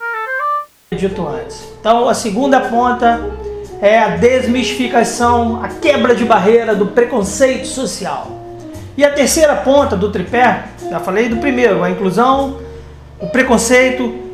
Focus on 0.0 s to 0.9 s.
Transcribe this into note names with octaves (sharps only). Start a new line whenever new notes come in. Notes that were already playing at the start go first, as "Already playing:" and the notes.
A#4
A4
C5
D5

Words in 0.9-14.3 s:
dito antes. Então, a segunda ponta é a desmistificação, a quebra de barreira do preconceito social. E a terceira ponta do tripé, já falei do primeiro, a inclusão, o preconceito